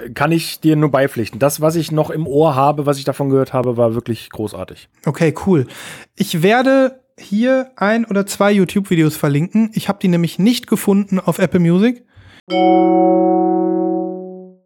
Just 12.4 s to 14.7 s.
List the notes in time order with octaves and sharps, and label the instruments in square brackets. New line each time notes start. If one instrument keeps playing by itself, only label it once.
[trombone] F#3 [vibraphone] E4 C#5 F#5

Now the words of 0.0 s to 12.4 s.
kann ich dir nur beipflichten. Das, was ich noch im Ohr habe, was ich davon gehört habe, war wirklich großartig. Okay, cool. Ich werde hier ein oder zwei YouTube-Videos verlinken. Ich habe die nämlich nicht gefunden auf Apple Music.